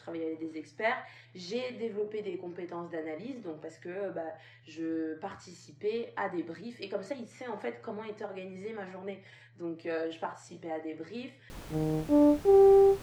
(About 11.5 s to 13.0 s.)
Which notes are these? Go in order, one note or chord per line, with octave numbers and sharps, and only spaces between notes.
D#3
D4
G4